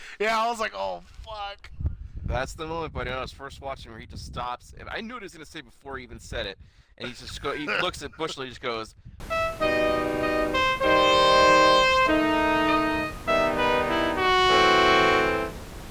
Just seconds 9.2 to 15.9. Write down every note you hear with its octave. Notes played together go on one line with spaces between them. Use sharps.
E5
B2 G3 D#4 D#5
D#5
C5
D#3 G3 D#4 C5
D#3 A3 D#4
D#5
D#3 G3 B3 D#4 E5
B4
E4
F#4
A2 E3 A3 C4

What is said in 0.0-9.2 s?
Yeah, I was like, "Oh fuck!" That's the moment, buddy. When I was first watching, where he just stops, and I knew what he was gonna say before he even said it, and he just go, he looks at Bushley, just goes,